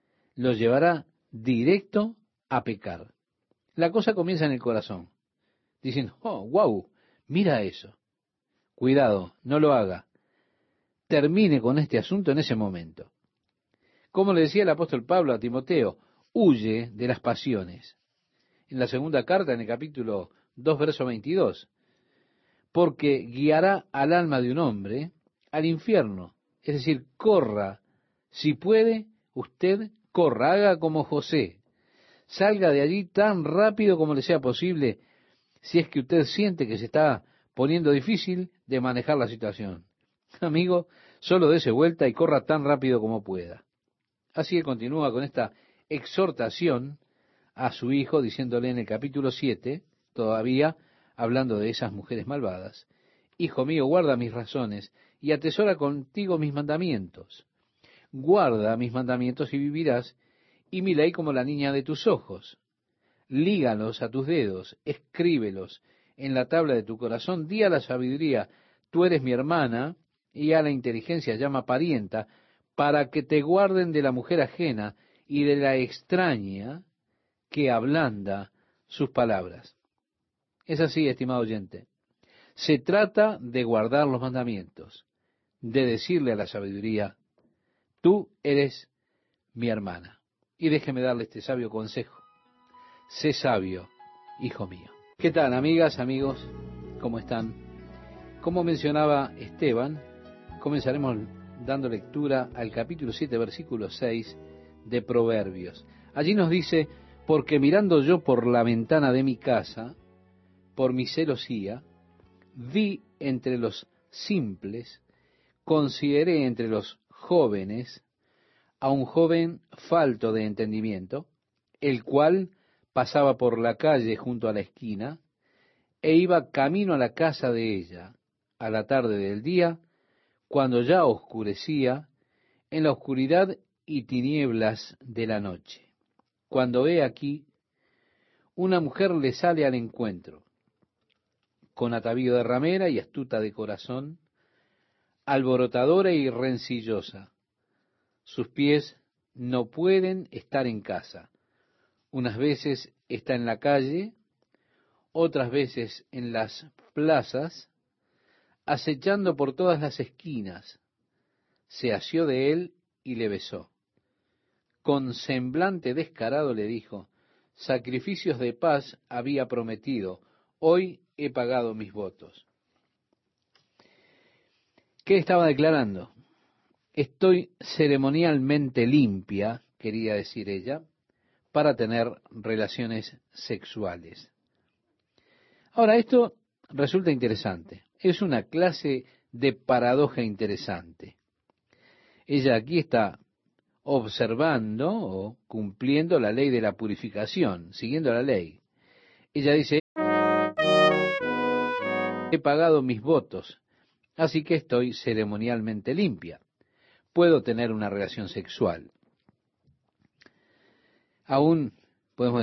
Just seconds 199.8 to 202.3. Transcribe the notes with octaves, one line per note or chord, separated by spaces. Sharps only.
G#2 F#3 D#4
D#2 D#3 F#3 D#5
C#5
G#1 G#2 G#3 B3 B4
G#2 F#3 B3 D#4 C#5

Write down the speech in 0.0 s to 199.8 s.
lo llevará directo a pecar. La cosa comienza en el corazón. Dicen, oh, wow, mira eso. Cuidado, no lo haga. Termine con este asunto en ese momento. Como le decía el apóstol Pablo a Timoteo, huye de las pasiones. En la segunda carta, en el capítulo 2, verso 22, porque guiará al alma de un hombre al infierno. Es decir, corra, si puede, usted corra, haga como José, salga de allí tan rápido como le sea posible si es que usted siente que se está poniendo difícil de manejar la situación. Amigo, solo dése vuelta y corra tan rápido como pueda. Así él continúa con esta exhortación a su hijo, diciéndole en el capítulo 7, todavía hablando de esas mujeres malvadas, Hijo mío, guarda mis razones y atesora contigo mis mandamientos. Guarda mis mandamientos y vivirás, y mi ley como la niña de tus ojos. Lígalos a tus dedos, escríbelos en la tabla de tu corazón, di a la sabiduría, tú eres mi hermana, y a la inteligencia llama parienta, para que te guarden de la mujer ajena y de la extraña que ablanda sus palabras. Es así, estimado oyente. Se trata de guardar los mandamientos, de decirle a la sabiduría, tú eres mi hermana. Y déjeme darle este sabio consejo. Sé sabio, hijo mío. ¿Qué tal, amigas, amigos? ¿Cómo están? Como mencionaba Esteban, comenzaremos dando lectura al capítulo 7, versículo 6 de Proverbios. Allí nos dice, porque mirando yo por la ventana de mi casa, por mi celosía, vi entre los simples, consideré entre los jóvenes a un joven falto de entendimiento, el cual pasaba por la calle junto a la esquina, e iba camino a la casa de ella, a la tarde del día, cuando ya oscurecía, en la oscuridad y tinieblas de la noche. Cuando ve aquí, una mujer le sale al encuentro, con atavío de ramera y astuta de corazón, alborotadora y rencillosa, sus pies no pueden estar en casa. Unas veces está en la calle, otras veces en las plazas, acechando por todas las esquinas. Se asió de él y le besó. Con semblante descarado le dijo, sacrificios de paz había prometido, hoy he pagado mis votos. ¿Qué estaba declarando? Estoy ceremonialmente limpia, quería decir ella, para tener relaciones sexuales. Ahora, esto resulta interesante. Es una clase de paradoja interesante. Ella aquí está observando o cumpliendo la ley de la purificación, siguiendo la ley. Ella dice,